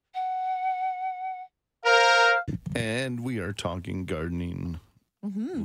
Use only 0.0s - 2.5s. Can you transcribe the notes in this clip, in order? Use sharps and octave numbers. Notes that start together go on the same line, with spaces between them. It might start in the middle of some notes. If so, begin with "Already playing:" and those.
F#5
A#4 C5 F5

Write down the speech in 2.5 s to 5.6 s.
and we are talking gardening. Mm-hmm.